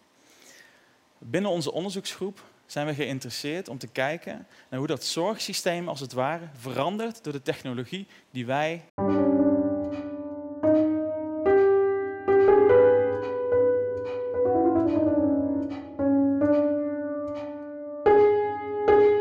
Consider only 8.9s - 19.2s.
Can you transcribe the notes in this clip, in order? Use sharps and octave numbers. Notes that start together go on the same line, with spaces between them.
G3
D4
C#4
D4
D#4
G4
G4
G#4
B4
B4
B4
F#4
E4
F4
E4
D4
D#4
D4
C#4
C#4
D4
G#4
G#4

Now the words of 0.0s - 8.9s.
Binnen onze onderzoeksgroep zijn we geïnteresseerd om te kijken naar hoe dat zorgsysteem als het ware verandert door de technologie die wij